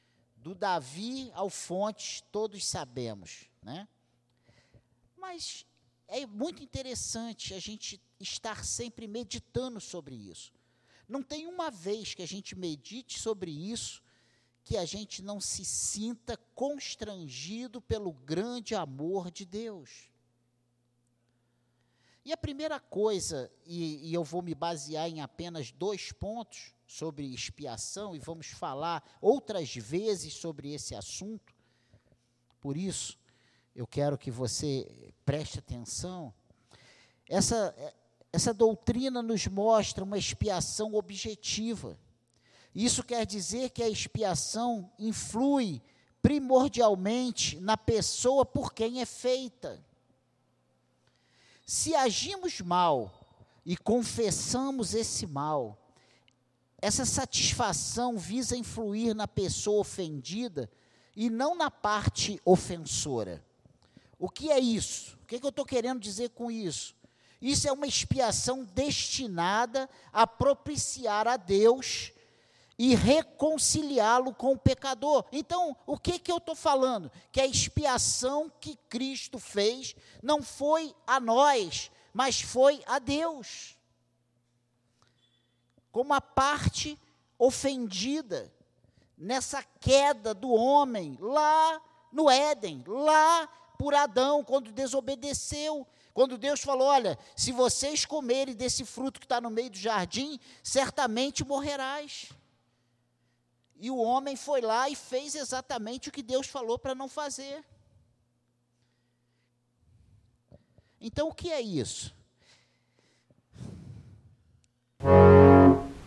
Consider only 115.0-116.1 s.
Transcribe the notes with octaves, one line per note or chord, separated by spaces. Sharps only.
F#2 C#3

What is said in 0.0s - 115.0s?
Do Davi ao Fontes, todos sabemos, né? Mas é muito interessante a gente estar sempre meditando sobre isso. Não tem uma vez que a gente medite sobre isso que a gente não se sinta constrangido pelo grande amor de Deus. E a primeira coisa, e, e, eu vou me basear em apenas dois pontos sobre expiação, e vamos falar outras vezes sobre esse assunto, por isso eu quero que você preste atenção. Essa, essa doutrina nos mostra uma expiação objetiva. Isso quer dizer que a expiação influi primordialmente na pessoa por quem é feita. Se agimos mal e confessamos esse mal, essa satisfação visa influir na pessoa ofendida e não na parte ofensora. O que é isso? O que, é que eu estou querendo dizer com isso? Isso é uma expiação destinada a propiciar a Deus e reconciliá-lo com o pecador. Então, o que, que eu estou falando? Que a expiação que Cristo fez não foi a nós, mas foi a Deus. Como a parte ofendida nessa queda do homem lá no Éden, lá por Adão, quando desobedeceu. Quando Deus falou: Olha, se vocês comerem desse fruto que está no meio do jardim, certamente morrerás. E o homem foi lá e fez exatamente o que Deus falou para não fazer. Então, o que é isso?